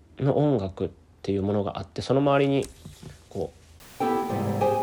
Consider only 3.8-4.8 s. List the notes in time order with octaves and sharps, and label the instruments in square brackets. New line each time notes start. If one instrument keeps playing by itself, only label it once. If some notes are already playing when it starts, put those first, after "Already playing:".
[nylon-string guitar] B3 E4 G4 A4 G5
E2 G#2 C3 G3
G4 G#4 C5 G5 G#5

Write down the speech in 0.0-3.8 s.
の音楽っていうものがあってその周りにこう